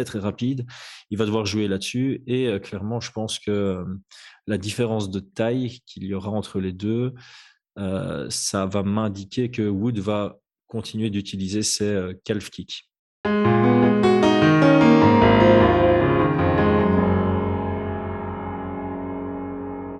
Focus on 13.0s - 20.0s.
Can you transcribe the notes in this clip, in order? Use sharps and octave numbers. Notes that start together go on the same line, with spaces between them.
G#3
A#2
B3
G#3
F#4
D#4
D#3
C#4
A#3
G#2
G#1
F3
D#2
F3
C#3
D#3
F2
G#3
F#2
F#1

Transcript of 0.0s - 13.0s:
très rapide. Il va devoir jouer là-dessus et euh, clairement, je pense que euh, la différence de taille qu'il y aura entre les deux, euh, ça va m'indiquer que Wood va continuer d'utiliser ses euh, calf kicks.